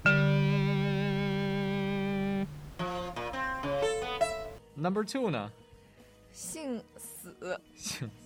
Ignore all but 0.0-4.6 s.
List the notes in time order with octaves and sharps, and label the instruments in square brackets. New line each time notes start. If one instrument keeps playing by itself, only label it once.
[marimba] D3 [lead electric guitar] G3
[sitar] F3
A#2
C4
C#3
A4
B3
E5